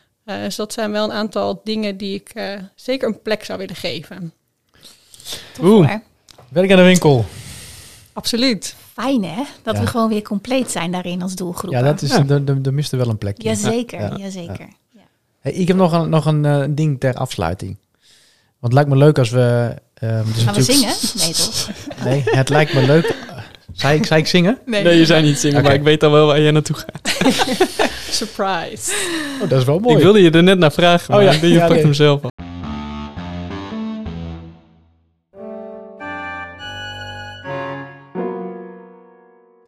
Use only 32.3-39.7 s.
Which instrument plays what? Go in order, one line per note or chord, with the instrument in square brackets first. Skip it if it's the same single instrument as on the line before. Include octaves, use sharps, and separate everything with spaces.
[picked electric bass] F2
D2
F2
G2
A3
E2
[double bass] G3 A3
[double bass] F2 [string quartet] D4 [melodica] D5 G5 A5
[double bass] G1 [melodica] G#5 [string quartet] F#6
[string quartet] C#3 C#4 F4 [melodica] F#3 C#5
[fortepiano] F#3 A#3 B3 F4